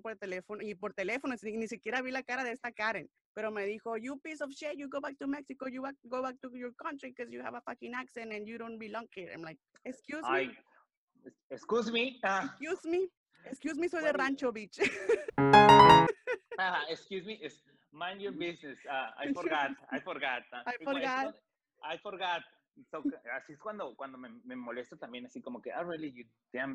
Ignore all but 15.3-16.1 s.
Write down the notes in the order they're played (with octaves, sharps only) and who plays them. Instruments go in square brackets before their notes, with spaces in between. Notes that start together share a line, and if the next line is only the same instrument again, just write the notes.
[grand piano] C#3
G#3 G#5
C#3 A#5
B5
E3 A#5